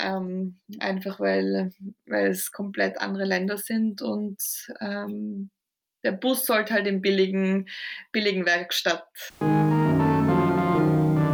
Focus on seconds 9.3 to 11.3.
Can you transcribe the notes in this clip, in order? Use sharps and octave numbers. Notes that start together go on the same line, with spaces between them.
D#3 G#3
A#3
F#2
A3
F3 F#3
F3
D#3
D3